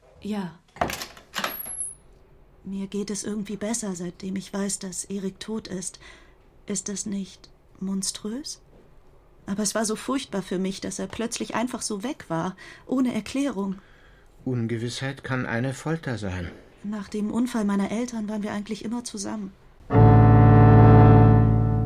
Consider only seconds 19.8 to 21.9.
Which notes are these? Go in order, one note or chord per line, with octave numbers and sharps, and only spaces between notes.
A1 D3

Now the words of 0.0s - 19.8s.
Ja. Mir geht es irgendwie besser, seitdem ich weiß, dass Erik tot ist. Ist das nicht monströs? Aber es war so furchtbar für mich, dass er plötzlich einfach so weg war, ohne Erklärung. Ungewissheit kann eine Folter sein. Nach dem Unfall meiner Eltern waren wir eigentlich immer zusammen.